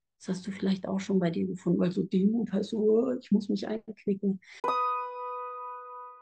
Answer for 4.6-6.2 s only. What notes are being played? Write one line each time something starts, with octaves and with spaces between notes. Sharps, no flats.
B4 D#6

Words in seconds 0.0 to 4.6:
Das hast du vielleicht auch schon bei dir gefunden, weil so Demut heißt so, oh, ich muss mich einknicken.